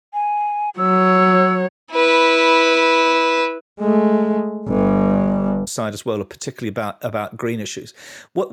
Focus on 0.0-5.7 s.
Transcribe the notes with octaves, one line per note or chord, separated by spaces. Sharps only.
G#5
F#3 C#5 E6
E4 B4
G#3 A3
G1 G2